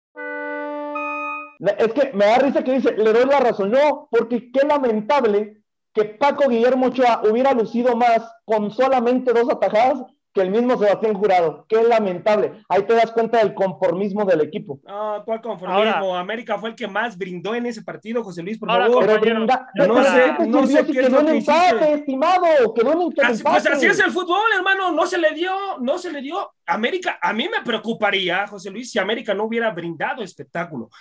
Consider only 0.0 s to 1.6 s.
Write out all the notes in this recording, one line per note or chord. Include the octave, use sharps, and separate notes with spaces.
D4 B4
D#6